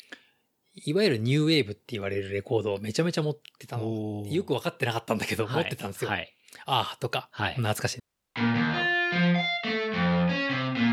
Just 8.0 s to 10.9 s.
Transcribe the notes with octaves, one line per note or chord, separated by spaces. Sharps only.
A#2
D#2
F4
F3
F5
A3
F2
C#4
C3
A#2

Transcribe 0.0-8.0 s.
いわゆるニューウェーブって言われるレコードをめちゃめちゃ持ってたの。よく分かってなかったんだけど、持ってたんですよ。はい。ああとか、はい。懐かしい。